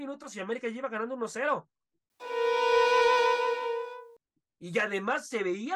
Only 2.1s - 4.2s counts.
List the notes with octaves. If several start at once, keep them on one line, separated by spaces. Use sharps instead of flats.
A#4 B4